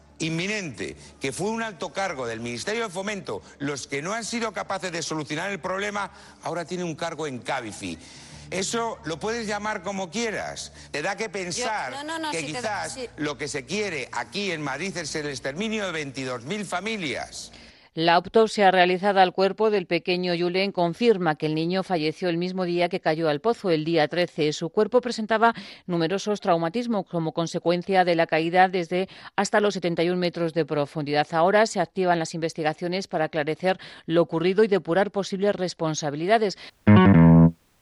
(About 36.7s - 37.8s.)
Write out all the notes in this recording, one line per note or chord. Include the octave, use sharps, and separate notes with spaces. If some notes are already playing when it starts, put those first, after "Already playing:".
G#2
F#3
G2
E2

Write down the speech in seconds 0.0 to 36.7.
inminente, que fue un alto cargo del Ministerio de Fomento, los que no han sido capaces de solucionar el problema, ahora tiene un cargo en Cabify. Eso lo puedes llamar como quieras. Te da que pensar Yo- no, no, no, que da- quizás lo que se quiere aquí en Madrid es el exterminio de 22.000 familias. La autopsia realizada al cuerpo del pequeño Julen confirma que el niño falleció el mismo día que cayó al pozo, el día 13. Su cuerpo presentaba numerosos traumatismos como consecuencia de la caída desde hasta los 71 metros de profundidad. Ahora se activan las investigaciones para aclarecer lo ocurrido y depurar posibles responsabilidades.